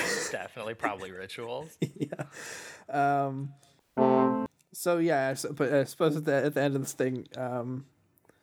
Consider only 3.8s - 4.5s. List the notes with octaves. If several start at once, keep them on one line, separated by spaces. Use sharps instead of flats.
C3 A3
C4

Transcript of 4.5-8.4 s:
So yeah, so, but I suppose at the at the end of this thing, um,